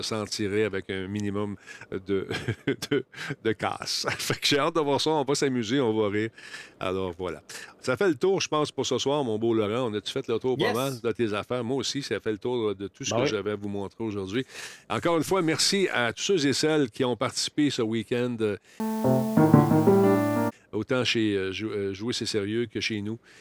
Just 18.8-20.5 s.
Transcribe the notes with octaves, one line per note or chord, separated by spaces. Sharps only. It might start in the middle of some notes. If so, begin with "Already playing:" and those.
Already playing: A3
C3 A3
A2 D#3
D3
A2 D#3
G3
D4
A#3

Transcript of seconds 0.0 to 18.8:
s'en tirer avec un minimum de, de, de casse. fait que j'ai hâte de voir ça, on va s'amuser, on va rire. Alors voilà. Ça fait le tour, je pense, pour ce soir, mon beau Laurent. On a-tu fait le tour Yes. pas mal de tes affaires? Moi aussi, ça fait le tour de tout ce Ben que oui. j'avais à vous montrer aujourd'hui. Encore une fois, merci à tous ceux et celles qui ont participé ce week-end, euh,